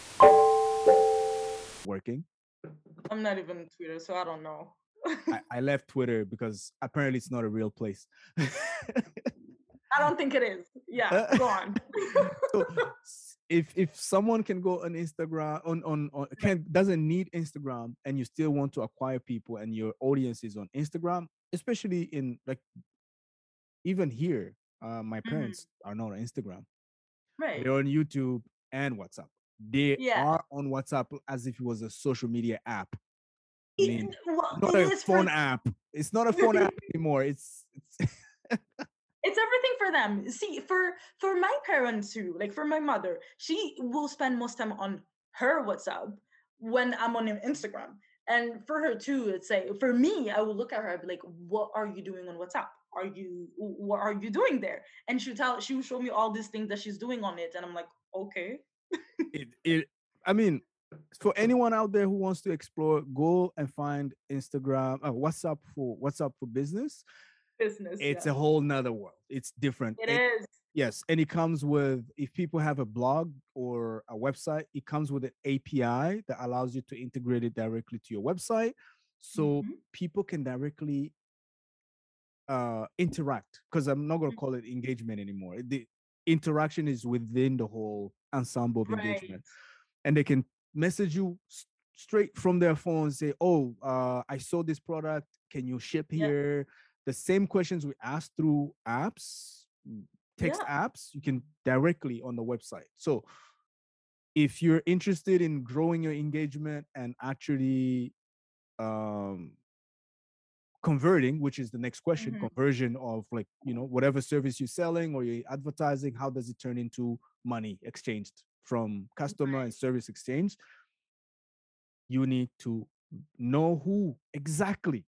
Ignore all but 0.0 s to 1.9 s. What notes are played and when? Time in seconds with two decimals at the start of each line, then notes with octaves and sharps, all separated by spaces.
0.20 A4 D5 G5 C6
0.87 A4 C5 G5